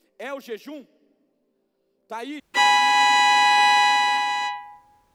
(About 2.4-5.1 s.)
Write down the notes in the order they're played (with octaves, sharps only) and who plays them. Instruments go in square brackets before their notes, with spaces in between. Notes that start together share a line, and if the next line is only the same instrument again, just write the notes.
[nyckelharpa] G#5 B5